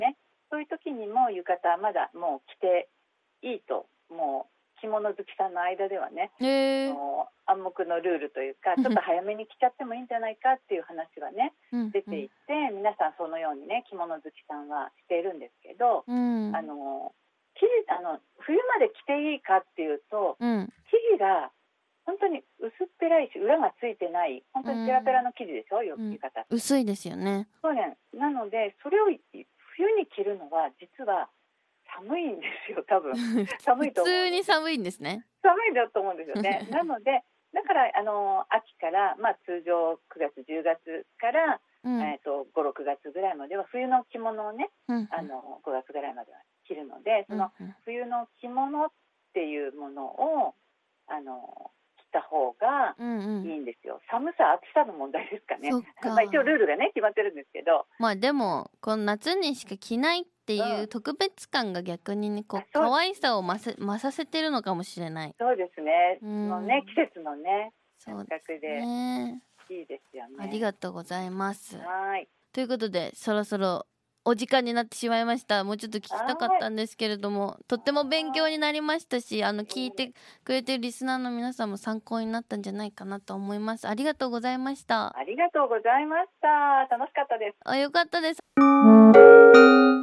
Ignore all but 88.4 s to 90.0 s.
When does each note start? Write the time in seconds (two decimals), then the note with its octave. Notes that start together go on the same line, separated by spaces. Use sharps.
88.57 C#4 D6
88.82 A3
89.14 G#4 A#4 C#5 F#5
89.54 C4 D#6 F6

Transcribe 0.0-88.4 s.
ねそういう時にも浴衣はまだもう着ていいともう着物好きさんの間ではねへえもう暗黙のルールというかちょっと早めに着ちゃってもいいんじゃないかっていう話はね出ていて皆さんそのようにね着物好きさんはしているんですけど、うん。あの生地あの冬まで着ていいかっていうとうん。生地が本当に薄っぺらいし裏がついてない本当にペラペラの生地でしょ、ようん。浴衣って薄いですよね。そうね。なのでそれを冬に着るのは実は寒いんですよ多分。寒いと普思う通に寒いんですね。寒いんだと思うんですよね。なのでだからあの秋から、まあ、通常9月10月から、うん。えー、と56月ぐらいまでは冬の着物をねうんあの5月ぐらいまでは着るのでそのうん冬の着物っ ていうものをあの着た方がうんうん。いいんですよ。寒さ暑さの問題ですかね。まあ、一応ルールがね決まってるんですけど。まあでもこの夏にしか着ないっていううん。特別感が逆にねこう可愛さを増せ増させてるのかもしれない。そうですね。そうん。のね季節のねそう感覚で。ねいいですよね。ありがとうございます。はい。ということでそろそろお時間になってしまいました。もうちょっと聞きたかったんですけれどもとっても勉強になりましたしあの聞いてくれてるリスナーの皆さんも参考になったんじゃないかなと思います。ありがとうございました。ありがとうございました。楽しかったです。あよかったです。